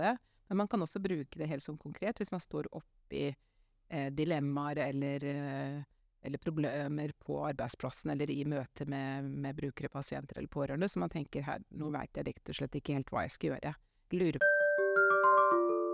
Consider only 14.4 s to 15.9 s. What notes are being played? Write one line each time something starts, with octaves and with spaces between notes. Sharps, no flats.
D5 G6
D5
G4
G4 F6
D6
D5
C6
D5
D6
F4 D6
A4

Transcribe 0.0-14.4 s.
det. Men man kan også bruke det helt sånn konkret hvis man står oppi eh, dilemmaer eller, eh, eller problemer på arbeidsplassen eller i møte med, med brukere, pasienter eller pårørende, så man tenker her, nå veit jeg rett og slett ikke helt hva jeg skal gjøre. Lurer